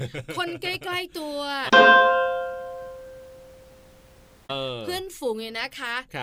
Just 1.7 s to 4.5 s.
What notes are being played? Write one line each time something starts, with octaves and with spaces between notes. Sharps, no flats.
C5 F5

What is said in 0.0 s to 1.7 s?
คนใกล้ๆตัว